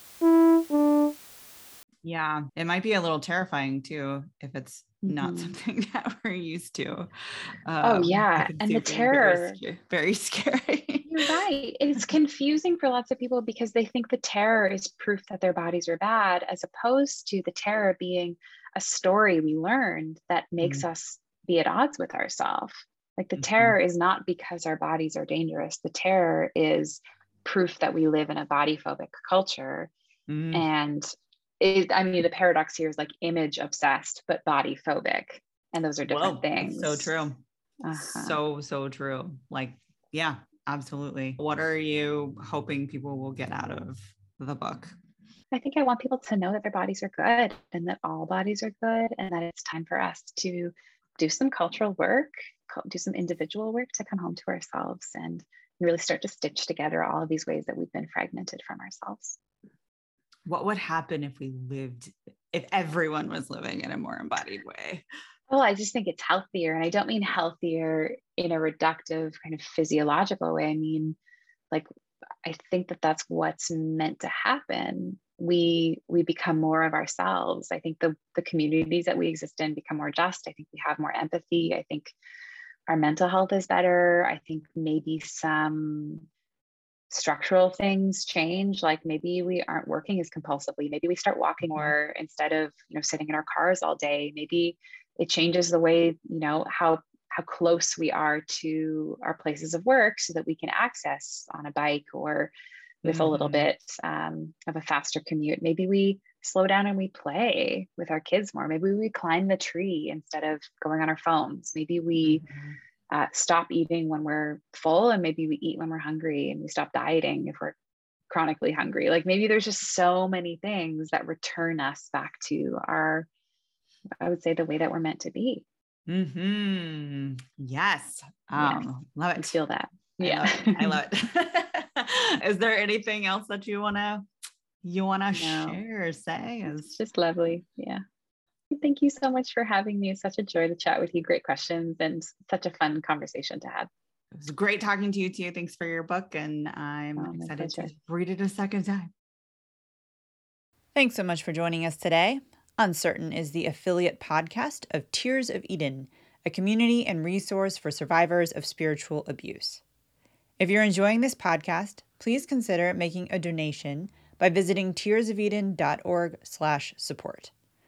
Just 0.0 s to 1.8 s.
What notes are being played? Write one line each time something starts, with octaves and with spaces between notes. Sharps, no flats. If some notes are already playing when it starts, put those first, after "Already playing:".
E4
D4